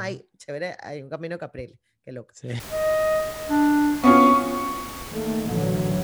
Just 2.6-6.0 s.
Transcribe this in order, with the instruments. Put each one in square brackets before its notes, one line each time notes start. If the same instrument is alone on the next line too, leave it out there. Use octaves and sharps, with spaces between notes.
[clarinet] D#5
D4
[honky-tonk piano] B3 C#4 F4 [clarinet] C#6
[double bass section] D#3 A3 A#3
A1 D3 E3 F#3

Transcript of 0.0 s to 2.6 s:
Hay, chévere, hay un camino Capril, qué loco.